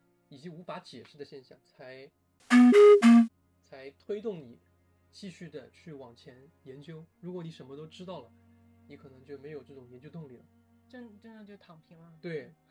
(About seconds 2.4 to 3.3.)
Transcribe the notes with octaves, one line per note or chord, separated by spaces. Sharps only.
B3
G#4
A#3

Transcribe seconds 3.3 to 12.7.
才推动你继续的去往前研究。如果你什么都知道了，你可能就没有这种研究动力了。真真的就躺平了。对，